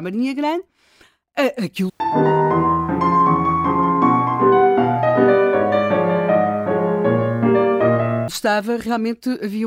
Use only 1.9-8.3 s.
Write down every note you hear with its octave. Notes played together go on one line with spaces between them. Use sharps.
A5
D#3 G3 B3
A#5
E2 C6
C#3 F3
C6
E2 C#6
C#6
C#3 F3 C6
C6
B2 C#6
C6
G3 B3
F#5
B2 F5
D#5
G3 B3
D5
G#2 C#5
D5
F3 G#3 C#5
D5
G#2 D#5
F3 G#3 C#5
A#2 C#5
G3 A#3
D5
A#2 D#5
E5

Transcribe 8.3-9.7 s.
estava realmente, havia